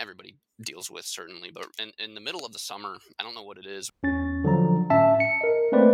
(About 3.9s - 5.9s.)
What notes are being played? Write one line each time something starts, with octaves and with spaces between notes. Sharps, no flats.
E2 C#4 A6
D3 F3 F#3 A#5
A2 C#4 E5 A5
C#7
A#4 D#5
A3 A#3 C4 B4 C5 D5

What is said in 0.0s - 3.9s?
everybody deals with certainly, but in, in the middle of the summer, I don't know what it is.